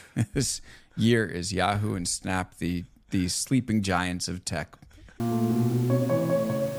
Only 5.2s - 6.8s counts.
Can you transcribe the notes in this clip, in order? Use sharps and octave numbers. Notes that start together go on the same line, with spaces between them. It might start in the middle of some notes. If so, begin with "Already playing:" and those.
Already playing: A#2
A3
B2
B2
C3 C#5
E3 C#5
A3 C#5
C#3 C#5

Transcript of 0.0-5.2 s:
this year is Yahoo and Snap the the sleeping giants of tech